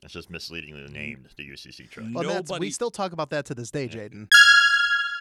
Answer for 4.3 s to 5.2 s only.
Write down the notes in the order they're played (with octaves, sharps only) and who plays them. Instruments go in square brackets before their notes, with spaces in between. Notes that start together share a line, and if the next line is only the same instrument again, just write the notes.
[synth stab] F6 G#6